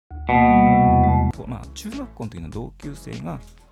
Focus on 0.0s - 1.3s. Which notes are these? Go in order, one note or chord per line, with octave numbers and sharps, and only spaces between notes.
D2
B2 A#3
G3
C3
E2
G#3